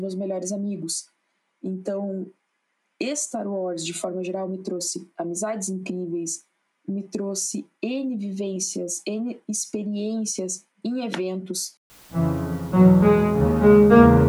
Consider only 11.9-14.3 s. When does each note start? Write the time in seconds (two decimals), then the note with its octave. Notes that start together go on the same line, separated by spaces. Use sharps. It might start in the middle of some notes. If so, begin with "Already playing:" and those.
12.13 F2 C#3 E3
12.72 E2 B2 F#3
13.02 G#3
13.31 D#2 C#3
13.62 G#3
13.91 E2 C#3 A#3